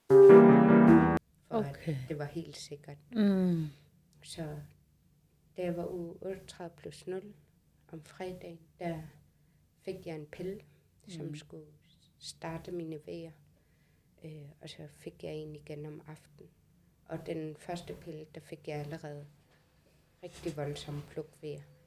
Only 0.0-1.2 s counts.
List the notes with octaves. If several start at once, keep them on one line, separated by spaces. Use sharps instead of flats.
C#3 G4
E3 G3 A#3
C#3
E3 G3 A#3
E2 E4